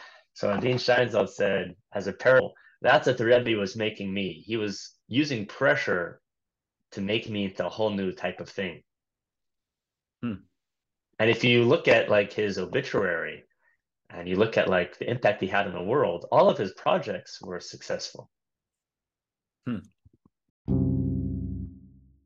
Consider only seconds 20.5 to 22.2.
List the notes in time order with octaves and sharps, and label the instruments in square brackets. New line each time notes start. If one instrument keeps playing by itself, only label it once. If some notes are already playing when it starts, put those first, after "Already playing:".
[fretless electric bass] C2 F#2 C3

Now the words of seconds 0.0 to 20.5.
So Adin Steinsaltz said, as a parable, that's what the Rebbe was making me. He was using pressure to make me into a whole new type of thing. Hmm. And if you look at like his obituary and you look at like the impact he had in the world, all of his projects were successful. Hmm.